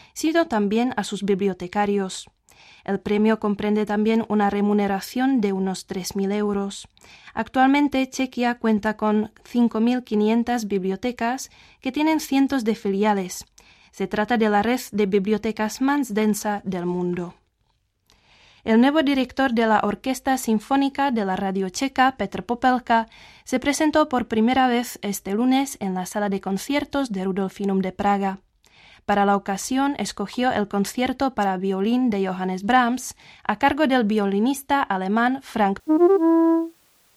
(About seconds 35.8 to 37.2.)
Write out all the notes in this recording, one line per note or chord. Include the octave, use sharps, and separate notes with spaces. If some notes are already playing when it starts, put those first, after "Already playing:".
D#4
F4
G4
E4